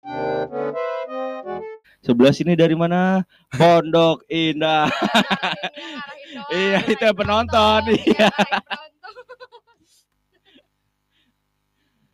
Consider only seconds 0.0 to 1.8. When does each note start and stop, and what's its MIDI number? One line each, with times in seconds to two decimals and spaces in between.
0.06 0.43 39
0.06 0.43 48
0.06 0.43 62
0.06 0.43 79
0.49 0.69 50
0.49 0.69 57
0.49 0.69 59
0.49 0.69 61
0.74 1.03 71
0.74 1.03 72
0.74 1.03 76
1.08 1.39 60
1.08 1.39 75
1.45 1.57 40
1.45 1.57 56
1.45 1.57 66
1.45 1.57 74
1.58 1.73 69